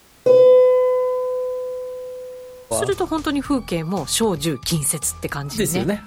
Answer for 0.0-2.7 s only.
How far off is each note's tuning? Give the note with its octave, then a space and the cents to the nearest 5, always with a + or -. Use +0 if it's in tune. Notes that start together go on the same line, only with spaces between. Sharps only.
B4 +40